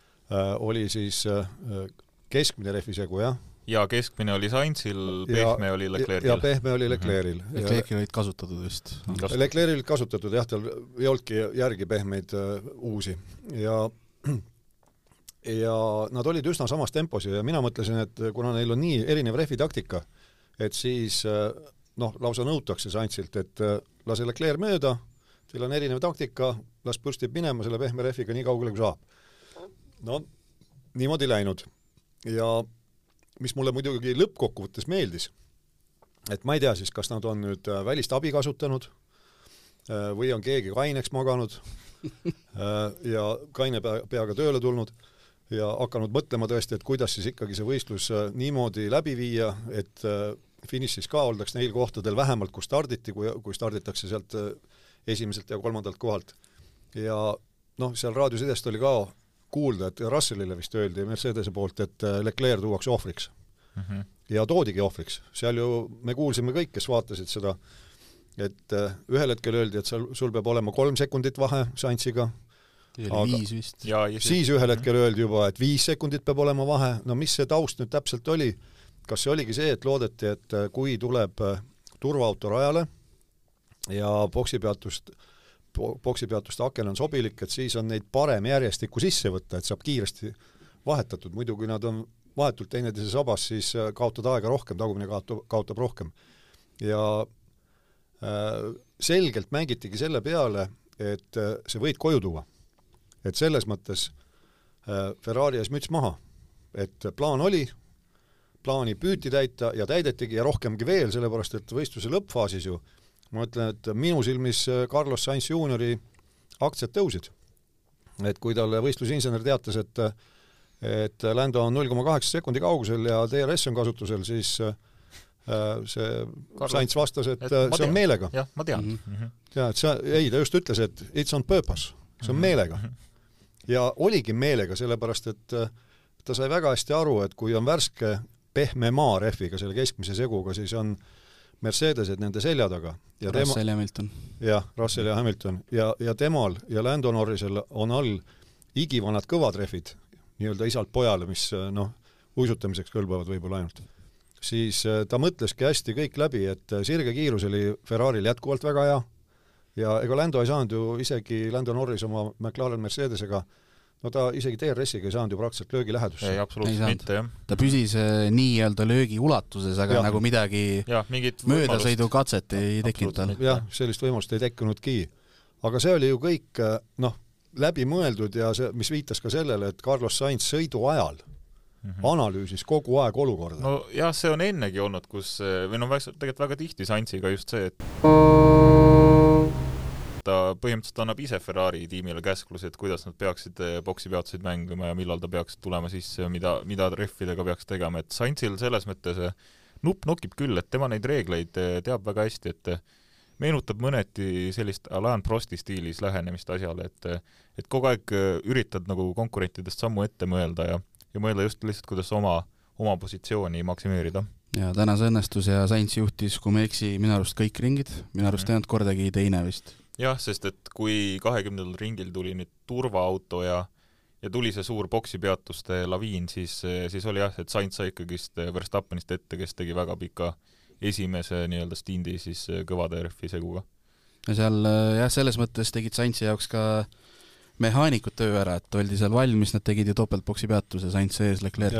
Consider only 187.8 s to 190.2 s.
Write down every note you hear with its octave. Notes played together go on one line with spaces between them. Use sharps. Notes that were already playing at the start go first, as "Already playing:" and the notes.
C2 D#3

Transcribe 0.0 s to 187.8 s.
oli siis äh, keskmine rehvisegu, jah? jaa, keskmine oli Sainzil, pehme ja, oli Leclerc'il. ja pehme oli Leclerc'il. -hmm. Leclerc'il olid kasutatud vist. Leclerc'il olid kasutatud jah, tal ei olnudki järgi pehmeid uh, uusi ja ja nad olid üsna samas tempos ja mina mõtlesin, et kuna neil on nii erinev rehvitaktika, et siis noh, lausa nõutakse Sainzilt, et lase Leclerc mööda, teil on erinev taktika, las pürstib minema selle pehme rehviga nii kaugele, kui saab no niimoodi läinud. ja mis mulle muidugi lõppkokkuvõttes meeldis, et ma ei tea siis, kas nad on nüüd äh, välist abi kasutanud äh, või on keegi kaineks maganud äh, ja kaine pea, peaga tööle tulnud ja hakanud mõtlema tõesti, et kuidas siis ikkagi see võistlus niimoodi läbi viia, et finišis ka oldaks neil kohtadel vähemalt, kus starditi, kui, kui starditakse sealt esimeselt ja kolmandalt kohalt. ja noh, seal raadiosidest oli ka kuulda, et Russellile vist öeldi Mercedese poolt, et äh, Leclerc tuuakse ohvriks mm. -hmm. ja toodigi ohvriks, seal ju me kuulsime kõik, kes vaatasid seda, et äh, ühel hetkel öeldi, et seal, sul peab olema kolm sekundit vahe Saintsiga, aga viis vist. siis ühel hetkel öeldi juba, et viis sekundit peab olema vahe, no mis see taust nüüd täpselt oli, kas see oligi see, et loodeti, et äh, kui tuleb turvaauto rajale ja boksipeatust boksipeatuste aken on sobilik, et siis on neid parem järjestikku sisse võtta, et saab kiiresti vahetatud, muidu kui nad on vahetult teineteise sabas, siis äh, kaotad aega rohkem, tagumine kaotab, kaotab rohkem. ja äh, selgelt mängitigi selle peale, et äh, see võit koju tuua. et selles mõttes äh, Ferrari ees müts maha, et plaan oli, plaani püüti täita ja täidetigi ja rohkemgi veel, sellepärast et võistluse lõppfaasis ju äh, ma ütlen, et minu silmis äh, Carlos Sainz juuniori aktsiad tõusid. et kui talle võistlusinsener teatas, et et Lando on null koma kaheksa sekundi kaugusel ja DRS on kasutusel, siis äh, see Carlos, Sainz vastas, et, et see on meelega. jah, ma tean mm. -hmm. jaa, et see, ei, ta just ütles, et it's on purpose, see on mm -hmm. meelega. ja oligi meelega, sellepärast et äh, ta sai väga hästi aru, et kui on värske pehme maa rehviga, selle keskmise seguga, siis on äh, Mercedesed nende selja taga. Russell ja Hamilton. jah, Russell ja Hamilton ja, ja temal ja Lando Norrisel on all igivanad kõvatrehvid, nii-öelda isalt pojale, mis noh, uisutamiseks kõlbavad võib-olla ainult. siis äh, ta mõtleski hästi kõik läbi, et äh, sirge kiirus oli Ferrari'l jätkuvalt väga hea ja ega Lando ei saanud ju isegi, Lando Norris oma McLaren Mercedesega äh, no ta isegi DRS-iga ei saanud ju praktiliselt löögi lähedusse. ei, absoluutselt ei mitte, jah. ta püsis äh, nii-öelda löögi ulatuses, aga ja. nagu midagi ja, möödasõidukatset ei tekkinud tal. jah, sellist võimalust ei tekkinudki. aga see oli ju kõik äh, noh, läbimõeldud ja see, mis viitas ka sellele, et Carlos Sainz sõidu ajal mm -hmm. analüüsis kogu aeg olukorda. nojah, see on ennegi olnud, kus või noh, tegelikult väga tihti Sainziga just see, et